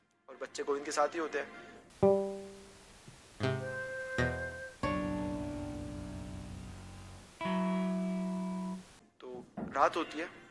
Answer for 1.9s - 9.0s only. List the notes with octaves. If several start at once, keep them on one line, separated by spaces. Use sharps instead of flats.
G3
G#2 C3
C5
E2 B2 A#6
F#1 B1 F2 A2 D4 C#5
F#3 E4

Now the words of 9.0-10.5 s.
तो रात होती है,